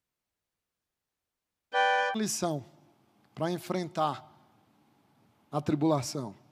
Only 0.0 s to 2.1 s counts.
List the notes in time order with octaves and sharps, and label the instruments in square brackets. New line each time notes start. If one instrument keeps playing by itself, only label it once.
[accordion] B4 D5 [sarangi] G5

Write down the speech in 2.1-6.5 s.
lição para enfrentar a tribulação